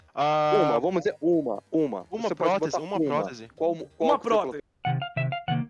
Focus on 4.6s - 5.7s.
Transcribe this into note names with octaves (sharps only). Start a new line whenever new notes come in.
C3 D#3 F#5
F5
C3 D#3 E5
F5
C3 D#3 A#3 F#5